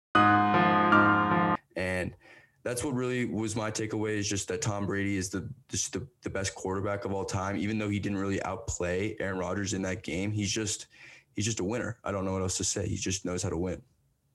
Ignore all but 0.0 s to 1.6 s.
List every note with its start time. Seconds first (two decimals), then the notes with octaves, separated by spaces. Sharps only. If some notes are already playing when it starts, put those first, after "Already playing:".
0.15 G#2 D#6 F#6
0.54 F3
0.92 G#2 D6 F6
1.31 F3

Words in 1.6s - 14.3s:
and that's what really was my takeaway. Is just that Tom Brady is the just the, the best quarterback of all time. Even though he didn't really outplay Aaron Rodgers in that game, he's just he's just a winner. I don't know what else to say. He just knows how to win.